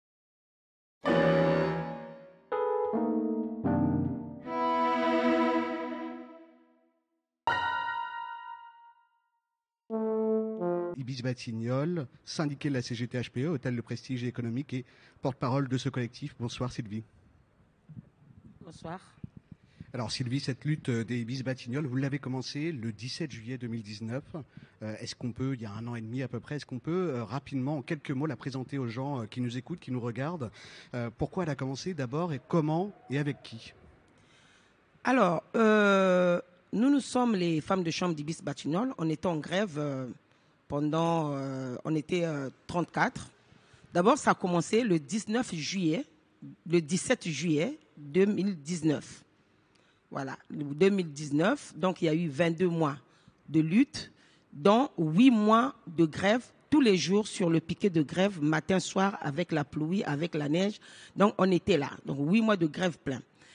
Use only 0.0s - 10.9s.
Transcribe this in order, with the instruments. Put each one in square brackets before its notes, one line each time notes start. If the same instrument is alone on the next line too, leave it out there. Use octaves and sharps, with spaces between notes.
[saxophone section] D#2 [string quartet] E3 C#5 [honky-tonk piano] F3 B3 D5 [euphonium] C#4
[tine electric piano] G#4 A4 B4
A3 A#3 D#4
F#2 C3 D#3 A#3 D4
[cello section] B3 E4
[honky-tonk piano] A#5 B5 F6 F#6 A#6
[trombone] A3
F3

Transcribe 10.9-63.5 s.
Ibis Batignolles, syndiquée de la CGT-HPE, E, hôtel de prestige économique et porte-parole de ce collectif. Bonsoir Sylvie. Bonsoir. Alors Sylvie, cette lutte euh, des Ibis Batignolles, vous l'avez commencé le 17 juillet 2019. Euh, est-ce qu'on peut, il y a un an et demi à peu près, est-ce qu'on peut euh, rapidement, en quelques mots, la présenter aux gens qui nous écoutent, qui nous regardent? Pourquoi elle a commencé d'abord et comment et avec qui? Alors, nous, nous sommes les femmes de chambre d'Ibis Batignolles. On était en grève pendant, on était euh, 34. D'abord, ça a commencé le 19 juillet, le 17 juillet 2019. Voilà, le 2019. Donc, il y a eu 22 mois de lutte, dont 8 mois de grève tous les jours sur le piquet de grève, matin, soir, avec la pluie, avec la neige. Donc, on était là. Donc, 8 mois de grève plein.